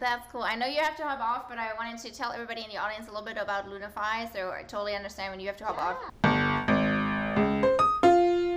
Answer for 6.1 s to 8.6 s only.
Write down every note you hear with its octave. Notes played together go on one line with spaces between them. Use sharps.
G1
G#1
C#2
C5
D#6
F4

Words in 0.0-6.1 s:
That's cool. I know you have to hop off, but I wanted to tell everybody in the audience a little bit about Lunify. So I totally understand when you have to hop yeah.